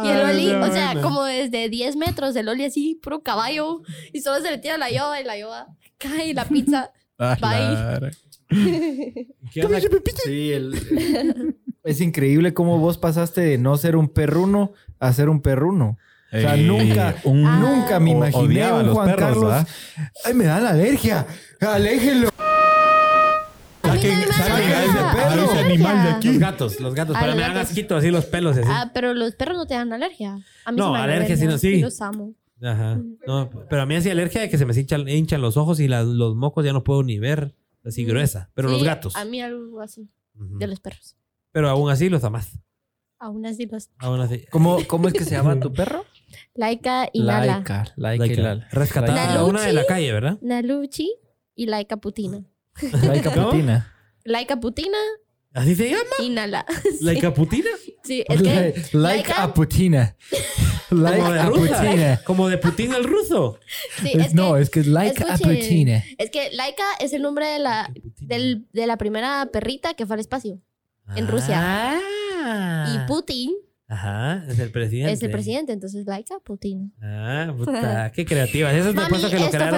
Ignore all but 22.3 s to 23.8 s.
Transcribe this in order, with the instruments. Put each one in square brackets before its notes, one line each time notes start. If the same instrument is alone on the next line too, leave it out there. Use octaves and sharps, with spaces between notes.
[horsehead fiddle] D#5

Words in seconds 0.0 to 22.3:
y el Ay, no, o sea, como desde 10 metros, el Loli así, puro caballo. Y solo se le tira la yoba y la yoba cae la pizza. Ah, Bye. ¿Qué onda? Sí, el- el- es increíble cómo vos pasaste de no ser un perruno a ser un perruno. O sea, Eh, nunca, un- nunca me imaginé un a los Juan perros, Carlos. ¿verdad? Ay, me da la alergia. Aléjenlo.